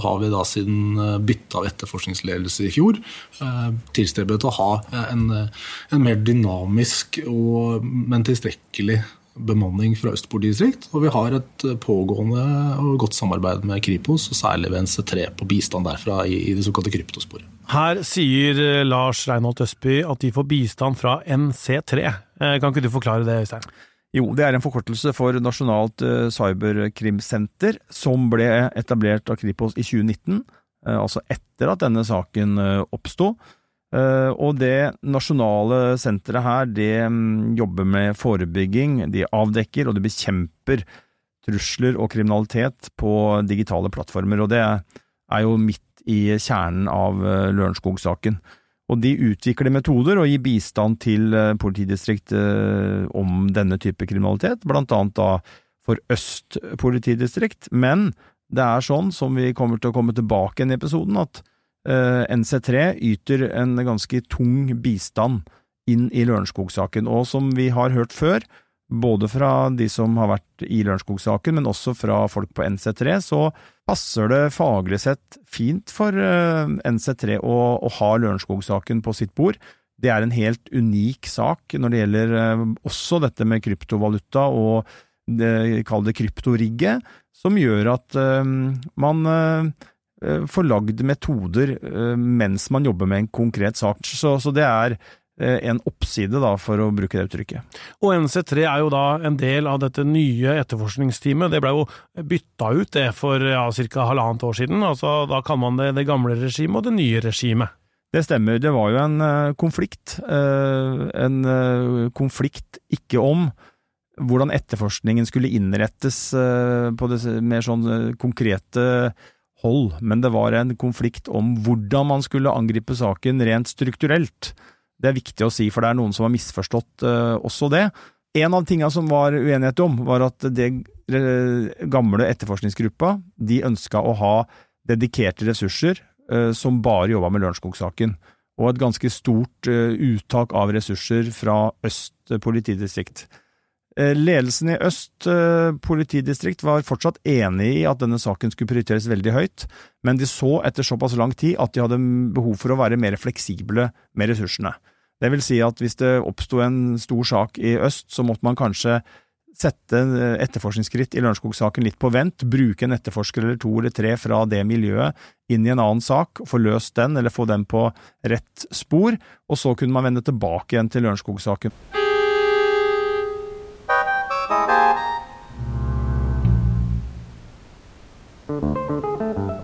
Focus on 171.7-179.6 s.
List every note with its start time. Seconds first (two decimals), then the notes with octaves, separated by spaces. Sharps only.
171.93 G4 G#4
173.89 B4 C#5 D#5 G5
174.06 G5
174.30 C#5 D6 E6
174.50 G#3 A3 E4 A4 D#5 D#6
174.68 A#3 G4 G#4 C5 G#5 A5
174.96 A#5
175.52 C2 A#2
176.45 A#1
178.49 D3
178.63 D2
178.76 C5
178.90 D3
179.04 G#4
179.20 A3
179.37 G2
179.49 E5